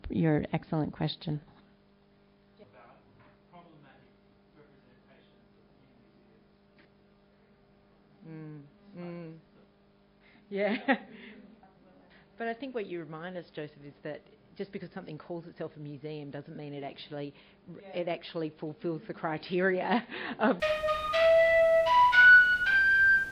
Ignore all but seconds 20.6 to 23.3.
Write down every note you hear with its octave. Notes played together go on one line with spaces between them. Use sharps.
D#5
D#6
E5
B5
F#6
G6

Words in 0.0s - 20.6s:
your excellent question. Yeah. but I think what you remind us, Joseph, is that just because something calls itself a museum doesn't mean it actually yeah. it actually fulfills the criteria of